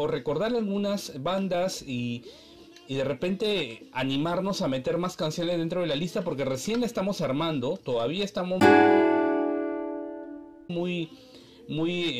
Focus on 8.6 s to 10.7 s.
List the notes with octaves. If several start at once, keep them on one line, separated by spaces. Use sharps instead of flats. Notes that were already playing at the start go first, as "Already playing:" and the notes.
D4 E4 F#4 G#4